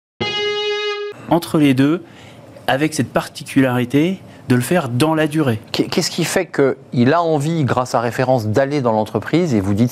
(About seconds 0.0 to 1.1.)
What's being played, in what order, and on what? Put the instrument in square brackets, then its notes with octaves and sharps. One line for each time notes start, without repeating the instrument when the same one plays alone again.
[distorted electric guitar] G#4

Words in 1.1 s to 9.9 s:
entre les deux, avec cette particularité de le faire dans la durée. Qu'est-ce qui fait qu'il a envie, grâce à référence, d'aller dans l'entreprise et vous dites